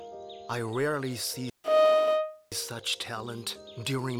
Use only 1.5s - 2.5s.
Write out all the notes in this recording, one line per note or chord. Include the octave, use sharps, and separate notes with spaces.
D#5